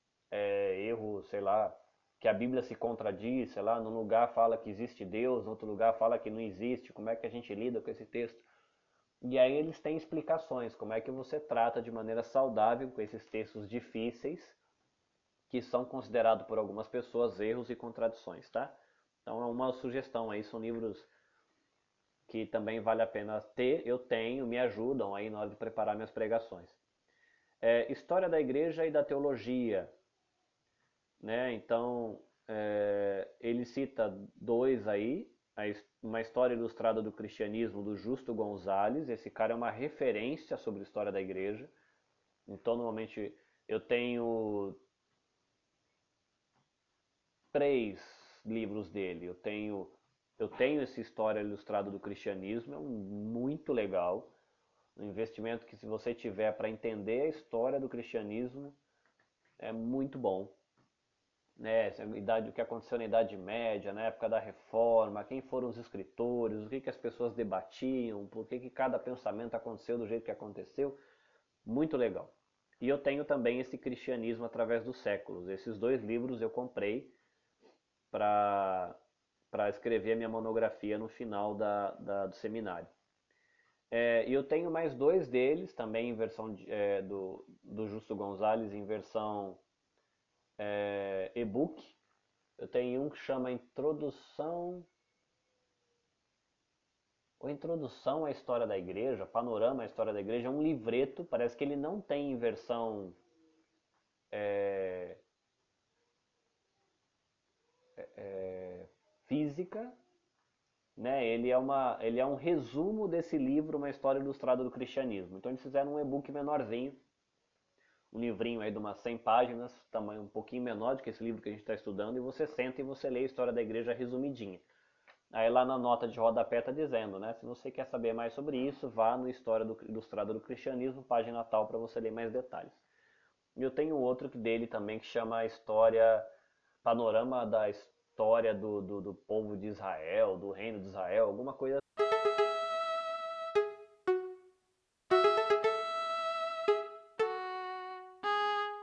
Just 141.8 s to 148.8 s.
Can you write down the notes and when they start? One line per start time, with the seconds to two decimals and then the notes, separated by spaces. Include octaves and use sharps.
141.99 G#4 E5
142.12 A4
142.25 G#4
142.38 G#4
143.55 G#4
144.07 F#4
145.11 F#4 E5
145.24 G#4
145.37 A4
145.50 G#4
145.64 A4 E5
146.68 G#4
147.19 F#4 A4
148.24 G#4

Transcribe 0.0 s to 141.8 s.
é, erro, sei lá, que a Bíblia se contradiz, sei lá, num lugar fala que existe Deus, no outro lugar fala que não existe, como é que a gente lida com esse texto? E aí eles têm explicações, como é que você trata de maneira saudável com esses textos difíceis, que são considerados por algumas pessoas erros e contradições, tá? Então é uma sugestão aí, são livros que também vale a pena ter, eu tenho, me ajudam aí na hora de preparar minhas pregações. É, História da Igreja e da Teologia, né? Então, é, ele cita dois aí, uma história ilustrada do cristianismo do Justo Gonzalez. Esse cara é uma referência sobre a história da igreja. Então, normalmente, eu tenho três livros dele. Eu tenho, eu tenho essa história ilustrada do cristianismo, é um, muito legal. Um investimento que, se você tiver para entender a história do cristianismo, é muito bom né, idade, o que aconteceu na Idade Média, na época da Reforma, quem foram os escritores, o que, que as pessoas debatiam, por que, que cada pensamento aconteceu do jeito que aconteceu. Muito legal. E eu tenho também esse Cristianismo através dos séculos. Esses dois livros eu comprei para escrever a minha monografia no final da, da do seminário. É, e eu tenho mais dois deles, também em versão de, é, do, do Justo Gonzalez, em versão é, e-book. Eu tenho um que chama Introdução. Ou Introdução à História da Igreja, Panorama à História da Igreja, é um livreto, parece que ele não tem em versão é, é, é física, né? Ele é uma, ele é um resumo desse livro, uma história ilustrada do cristianismo. Então eles fizeram um e-book menorzinho, um livrinho aí de umas 100 páginas, tamanho um pouquinho menor do que esse livro que a gente está estudando, e você senta e você lê a história da igreja resumidinha. Aí lá na nota de rodapé está dizendo, né? Se você quer saber mais sobre isso, vá no História do, Ilustrada do Cristianismo, página tal, para você ler mais detalhes. E eu tenho outro dele também que chama História Panorama da história do, do, do, povo de Israel, do reino de Israel, alguma coisa